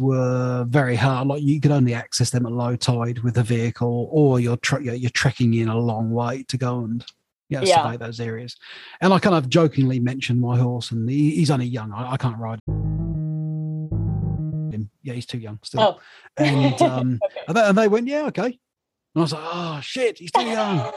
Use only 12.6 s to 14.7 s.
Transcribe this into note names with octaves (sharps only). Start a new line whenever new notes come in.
G#1 G#2 D#3
D#3
E3
D#3
G#1 G#2 E3
D#3 F#3
D#3 F#3
D#3
D#3